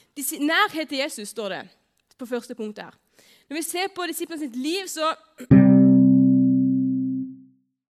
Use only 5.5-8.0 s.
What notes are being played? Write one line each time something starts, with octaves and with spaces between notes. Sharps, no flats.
C3 G3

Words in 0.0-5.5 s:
nærhet til Jesus, står det på første punkt her. Når vi ser på disiplene sitt liv, så